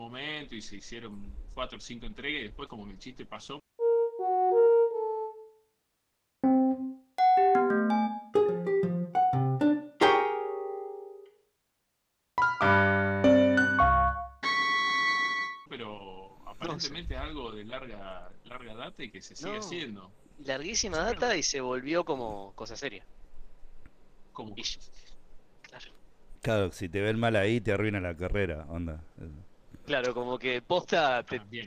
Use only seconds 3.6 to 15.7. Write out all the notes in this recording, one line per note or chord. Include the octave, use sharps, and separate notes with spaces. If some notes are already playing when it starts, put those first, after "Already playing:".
A#4
F#4
A#4
A4
C4
F#5
G4
B3
A3
G#5
G#4
F3
G4
F3
F#5
C3
D4
G4 G#4 A#4 C#5 G5
B5 F6
G2 D6
C4 D5
F#6
C2 F5 C#6
C#6 B6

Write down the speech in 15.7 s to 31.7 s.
pero aparentemente es algo de larga larga data y que se sigue No. haciendo. Larguísima data y se volvió como cosa seria. Como Y- claro. Claro, si te ven mal ahí, te arruina la carrera. Onda. Claro, como que posta te-